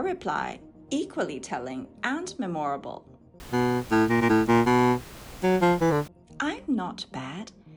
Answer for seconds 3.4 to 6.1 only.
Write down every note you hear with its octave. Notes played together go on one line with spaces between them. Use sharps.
B2
A2
A#2
A#2
A2
A#2
B2
F#3
F3
E3
D3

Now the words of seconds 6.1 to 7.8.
I'm not bad.